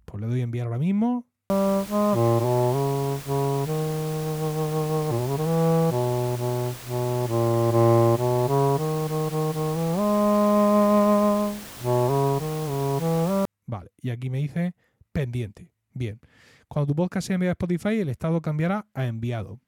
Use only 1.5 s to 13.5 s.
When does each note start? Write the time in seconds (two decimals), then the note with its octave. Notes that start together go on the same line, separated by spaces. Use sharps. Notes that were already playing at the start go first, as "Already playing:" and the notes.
Already playing: G3
1.85 G#3
2.15 A#2
2.40 A#2
2.45 B2
2.75 C#3
3.21 C#3
3.66 D#3
5.11 A#2
5.20 B2
5.29 C#3
5.38 D#3
5.46 E3
5.92 B2
6.37 B2
6.82 B2
7.28 A#2
7.72 A#2
8.17 B2
8.48 C#3
8.78 D#3
9.08 D#3
9.30 D#3
9.53 D#3
9.76 E3
9.99 G#3
11.80 B2
12.09 C#3
12.40 D#3
12.69 C#3
13.00 E3
13.30 G3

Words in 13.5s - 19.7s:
Vale. Y aquí me dice pendiente. Bien. Cuando tu podcast sea enviado a Spotify, el estado cambiará a enviado.